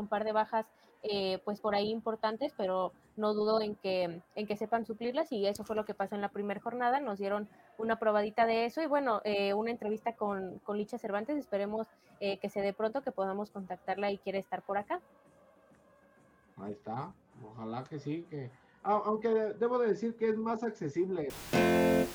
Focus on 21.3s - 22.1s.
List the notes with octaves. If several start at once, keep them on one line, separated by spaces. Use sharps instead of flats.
F2 A3 C4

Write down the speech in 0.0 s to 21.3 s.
un par de bajas eh, pues por ahí importantes, pero no dudo en que, en que sepan suplirlas y eso fue lo que pasó en la primera jornada. Nos dieron una probadita de eso y bueno, eh, una entrevista con, con Licha Cervantes. Esperemos que se dé pronto, que podamos contactarla y quiere estar por acá. Ahí está. Ojalá que sí, que. aunque debo de decir que es más accesible